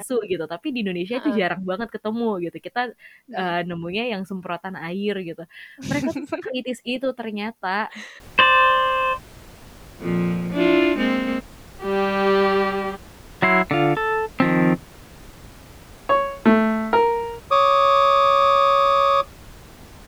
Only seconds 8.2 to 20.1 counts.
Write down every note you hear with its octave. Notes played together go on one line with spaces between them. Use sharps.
C5 D5
F2 A#2 F3
D4 E4 F4
G#3 A#3 C4
G3 G4
F#3 E4 C6
D3 F4
A4
D#3 F3 C4
C#5
A3
A#4
C#5 D6 D#6